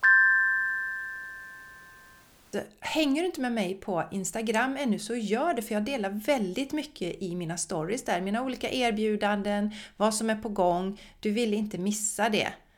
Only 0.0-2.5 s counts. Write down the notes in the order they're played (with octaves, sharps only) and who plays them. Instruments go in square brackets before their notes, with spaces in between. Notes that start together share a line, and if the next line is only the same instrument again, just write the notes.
[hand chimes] C6 G6 A6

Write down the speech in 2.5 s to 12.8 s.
hänger du inte med mig på Instagram ännu så gör det för jag delar väldigt mycket i mina stories där. Mina olika erbjudanden, vad som är på gång. Du vill inte missa det.